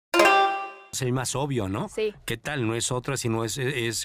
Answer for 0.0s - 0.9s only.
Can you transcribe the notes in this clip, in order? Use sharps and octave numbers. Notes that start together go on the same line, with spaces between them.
F4
G#3
G4